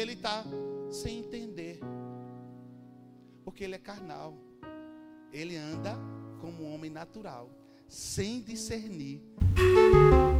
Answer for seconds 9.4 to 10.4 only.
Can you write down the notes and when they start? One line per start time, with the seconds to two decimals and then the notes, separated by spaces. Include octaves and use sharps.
9.41 F#2
9.57 A3 F#4
9.76 A4
9.93 D3 G#4
10.11 C#2 C4